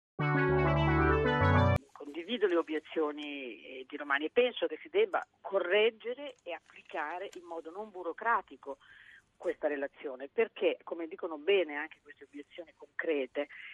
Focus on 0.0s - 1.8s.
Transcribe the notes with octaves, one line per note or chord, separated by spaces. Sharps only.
D3 F#4
C#4
D2
F#4
D3 E4
E4
D2
F#4
D2 G4
D3 A4
B3 B4
F#2 C#5
B2 D5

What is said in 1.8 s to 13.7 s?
condivido le obiezioni eh, di Romani e penso che si debba correggere e applicare in modo non burocratico questa relazione, perché, come dicono bene anche queste obiezioni concrete,